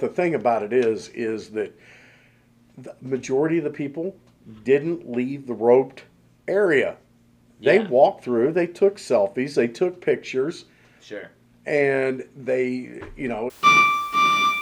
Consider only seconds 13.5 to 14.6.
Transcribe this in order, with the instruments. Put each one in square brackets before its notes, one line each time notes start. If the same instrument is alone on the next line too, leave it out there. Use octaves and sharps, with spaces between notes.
[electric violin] D6
D6